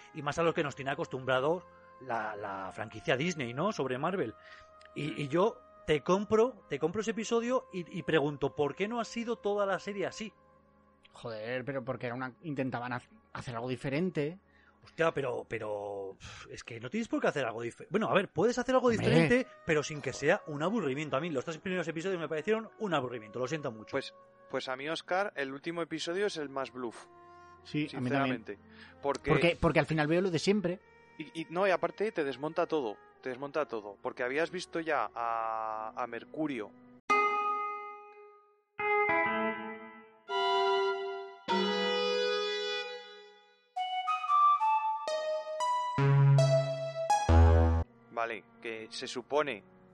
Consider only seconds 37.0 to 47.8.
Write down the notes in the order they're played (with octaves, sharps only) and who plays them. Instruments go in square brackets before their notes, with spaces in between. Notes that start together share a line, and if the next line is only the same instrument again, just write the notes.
[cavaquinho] G#4
[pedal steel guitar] G#4
E4
A3
[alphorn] G4 [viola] F5 B5
[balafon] G3 F#4 A#5 [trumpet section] G#4 [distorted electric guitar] B4
[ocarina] F#5
D#6
D6
A5
[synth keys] D#5
B5
C#3
E5
G#5
E2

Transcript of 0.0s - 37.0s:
y más a lo que nos tiene acostumbrados la, la franquicia Disney, ¿no? Sobre Marvel. Y, y yo te compro, te compro ese episodio y, y pregunto, ¿por qué no ha sido toda la serie así? Joder, pero porque era una, intentaban ha- hacer algo diferente. Hostia, pero, pero es que no tienes por qué hacer algo diferente. Bueno, a ver, puedes hacer algo diferente, pero sin que sea un aburrimiento. A mí los tres primeros episodios me parecieron un aburrimiento, lo siento mucho. Pues, pues a mí, Oscar, el último episodio es el más bluff, Sí, a mí también. sinceramente. Porque, Porque, porque al final veo lo de siempre. y, y- no, y aparte te desmonta todo, te desmonta todo. Porque habías visto ya a, a Mercurio,